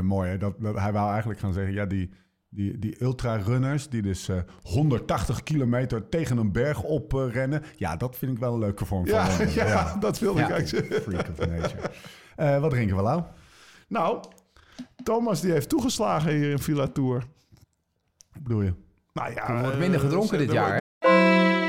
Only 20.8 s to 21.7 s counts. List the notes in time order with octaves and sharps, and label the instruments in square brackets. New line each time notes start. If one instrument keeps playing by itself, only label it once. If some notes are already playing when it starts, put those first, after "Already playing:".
[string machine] F#3 E6 [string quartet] E4 [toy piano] C5 C6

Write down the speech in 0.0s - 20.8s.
mooi hè. Dat, dat- hij wou eigenlijk gaan zeggen, ja, die, die, die ultra-runners die dus eh, 180 kilometer tegen een berg op eh, rennen. Ja, dat vind ik wel een leuke vorm van Ja, ja, dat wilde Ja. ik eigenlijk zeggen. Freak of nature. Eh, wat drinken we, Lau? Nou, Thomas die heeft toegeslagen hier in Villa Tour. Wat bedoel je? Nou ja, Er wordt eh, minder gedronken dit er jaar, wordt-?